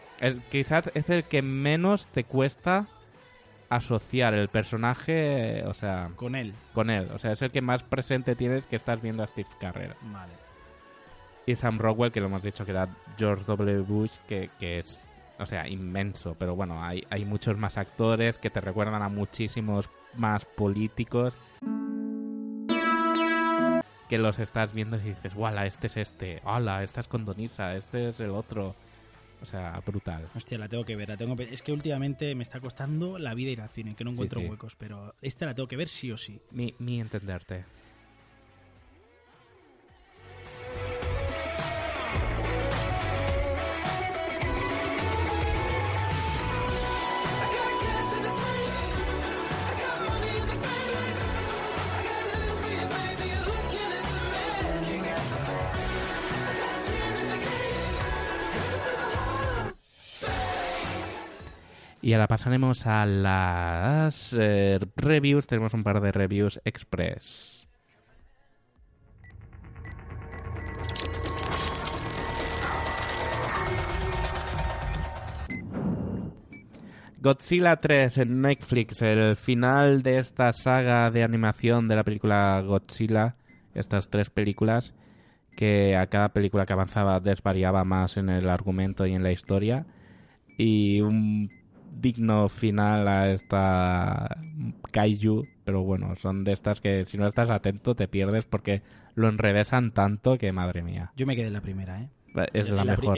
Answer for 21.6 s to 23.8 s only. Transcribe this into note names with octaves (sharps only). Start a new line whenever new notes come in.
A3 C#4
A#3 E4 F4 D5
E4
E2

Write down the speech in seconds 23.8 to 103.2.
que los estás viendo y dices, ¡wala! Este es este, ¡hala! Esta es Condonisa, este es el otro. O sea, brutal. Hostia, la tengo que ver. La tengo Es que últimamente me está costando la vida ir al cine, que no Sí, encuentro sí. huecos, pero esta la tengo que ver sí o sí. Mi, mi entenderte. Y ahora pasaremos a las eh, reviews. Tenemos un par de reviews express. Godzilla 3 en Netflix, el final de esta saga de animación de la película Godzilla, estas tres películas, que a cada película que avanzaba desvariaba más en el argumento y en la historia. Y un digno final a esta kaiju, pero bueno, son de estas que si no estás atento te pierdes porque lo enrevesan tanto que madre mía. Yo me quedé en la primera, ¿eh? Es la mejor.